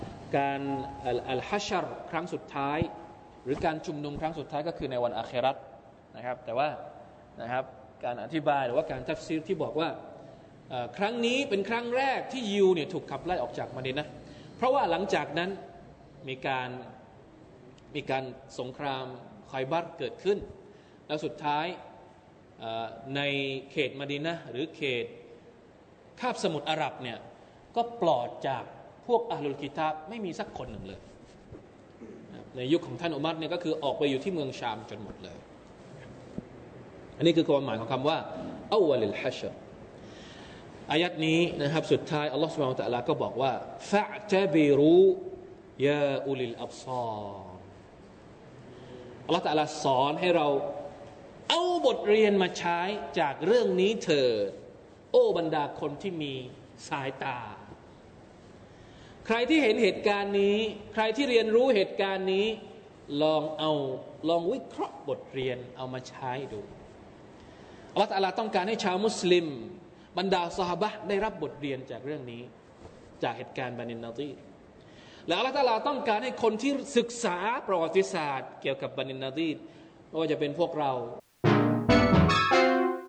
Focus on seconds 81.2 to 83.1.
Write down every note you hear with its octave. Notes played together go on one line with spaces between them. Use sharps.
A#2 D3 D#3 G#3
A#1 G2 B3 D4 E5 C#7
E2 G#2 D3 F#3
C#6 D#6 E6 G#6 A6 D#7
C4 F4 F#4 C5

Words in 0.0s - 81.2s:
การอัลฮัชรครั้งสุดท้ายหรือการชุมนุมครั้งสุดท้ายก็คือในวันอาครัตนะครับแต่ว่านะครับการอธิบายหรือว่าการทัฟซีรที่บอกว่าครั้งนี้เป็นครั้งแรกที่ยิวเนี่ยถูกขับไล่ออกจากมาดินะเพราะว่าหลังจากนั้นมีการมีการสงครามคอยบัตเกิดขึ้นแล้วสุดท้ายในเขตมาดินะหรือเขตคาบสมุทรอาหรับเนี่ยก็ปลอดจากพวกอาลุลกิตาบไม่มีสักคนหนึ่งเลยในยุคของท่านอุมัรเนี่ยก็คือออกไปอยู่ที่เมืองชามจนหมดเลยอันนี้คือความหมายของคำว่าอาวลิลฮัชรอายัดนี้นะครับสุดท้ายอัลลอฮฺสุบฮานตะลาก็บอกว่าฟะตบิรูยาอุลิลอับซออัลลอฮฺตะลาสอนให้เราเอาบทเรียนมาใช้จากเรื่องนี้เถิดโอ้บรรดาคนที่มีสายตาใครที่เห็นเหตุการณ์นี้ใครที่เรียนรู้เหตุการณ์นี้ลองเอาลองวิเคราะห์บทเรียนเอามาใช้ดูอัลลอฮฺต้องการให้ชาวมุสลิมบรรดาสหบะได้รับบทเรียนจากเรื่องนี้จากเหตุการณ์บันินนาตีแล้วอัลลอฮฺต้องการให้คนที่ศึกษาประวัติศาสตร์ เกี่ยวกับบันินนาตีไม่ว่าจะเป็นพวกเรา